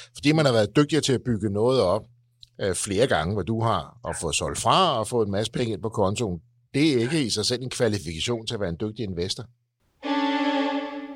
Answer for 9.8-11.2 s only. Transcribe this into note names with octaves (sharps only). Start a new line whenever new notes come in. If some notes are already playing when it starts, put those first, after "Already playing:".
C#4 D4 A4